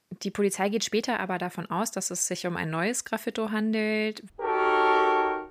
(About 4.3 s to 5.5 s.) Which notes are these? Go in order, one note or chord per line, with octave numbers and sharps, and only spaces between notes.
D#4 F#4 G4 A4 A#4 C#5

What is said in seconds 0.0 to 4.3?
Die Polizei geht später aber davon aus, dass es sich um ein neues Graffito handelt,